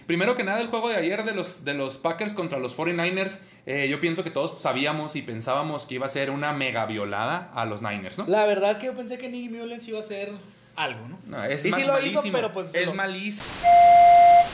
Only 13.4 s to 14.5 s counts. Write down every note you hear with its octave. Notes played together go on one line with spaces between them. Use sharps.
F5